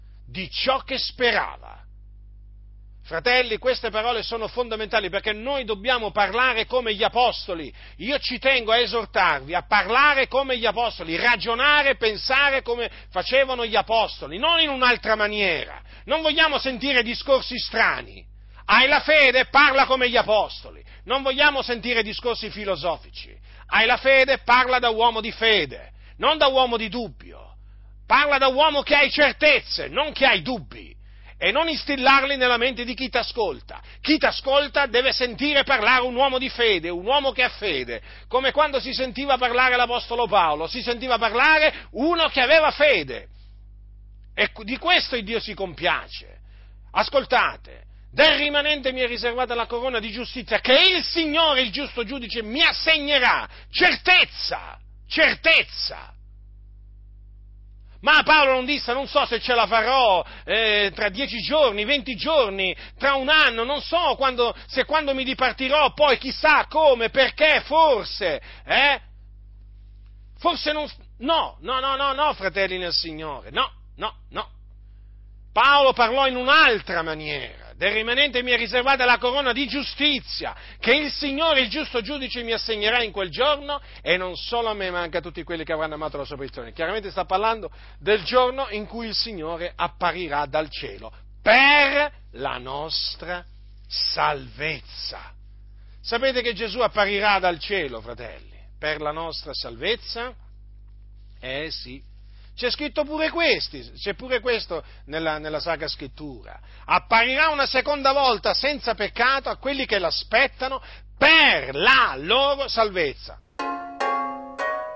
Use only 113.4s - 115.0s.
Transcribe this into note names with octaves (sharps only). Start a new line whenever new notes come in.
C#4 F4
C4 F4 G#4 C#5
B4 C#5 D#5 F#5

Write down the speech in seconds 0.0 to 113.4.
di ciò che sperava Fratelli, queste parole sono fondamentali perché noi dobbiamo parlare come gli apostoli. Io ci tengo a esortarvi a parlare come gli apostoli, ragionare, pensare come facevano gli apostoli, non in un'altra maniera. Non vogliamo sentire discorsi strani. Hai la fede, parla come gli apostoli. Non vogliamo sentire discorsi filosofici. Hai la fede, parla da uomo di fede, non da uomo di dubbio. Parla da uomo che hai certezze, non che hai dubbi e non instillarli nella mente di chi ti ascolta. Chi ti ascolta deve sentire parlare un uomo di fede, un uomo che ha fede, come quando si sentiva parlare l'Apostolo Paolo, si sentiva parlare uno che aveva fede. E di questo il Dio si compiace. Ascoltate, del rimanente mi è riservata la corona di giustizia che il Signore, il giusto giudice, mi assegnerà. Certezza, certezza. Ma Paolo non disse, non so se ce la farò eh, tra dieci giorni, venti giorni, tra un anno, non so quando, se quando mi dipartirò, poi chissà come, perché, forse, eh? Forse non... No, no, no, no, no, fratelli nel Signore, no, no, no. Paolo parlò in un'altra maniera del rimanente mi è riservata la corona di giustizia, che il Signore, il giusto giudice, mi assegnerà in quel giorno, e non solo a me, ma anche a tutti quelli che avranno amato la sua apparizione. Chiaramente sta parlando del giorno in cui il Signore apparirà dal cielo per la nostra salvezza. Sapete che Gesù apparirà dal cielo, fratelli, per la nostra salvezza? Eh sì, c'è scritto pure questo, c'è pure questo nella, nella Sacra Scrittura. Apparirà una seconda volta senza peccato a quelli che l'aspettano per la loro salvezza.